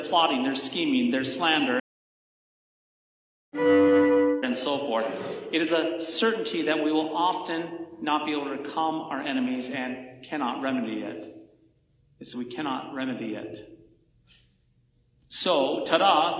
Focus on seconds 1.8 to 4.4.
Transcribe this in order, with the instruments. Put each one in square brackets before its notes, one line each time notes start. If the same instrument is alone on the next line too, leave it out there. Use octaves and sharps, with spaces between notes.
[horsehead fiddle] D4 B4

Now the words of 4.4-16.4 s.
and so forth. It is a certainty that we will often not be able to overcome our enemies and cannot remedy it. It's we cannot remedy it. So, ta-da,